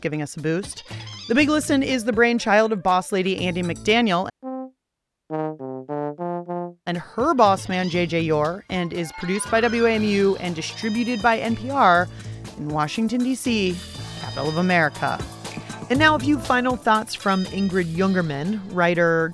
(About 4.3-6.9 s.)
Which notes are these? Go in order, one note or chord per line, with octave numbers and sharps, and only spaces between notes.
C4
D#3
C3
D3
F3
F3